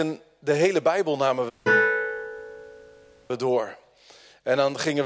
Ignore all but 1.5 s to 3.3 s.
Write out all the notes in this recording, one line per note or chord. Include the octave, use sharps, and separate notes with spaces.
C#4 A4 B4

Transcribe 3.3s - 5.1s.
we door. En dan gingen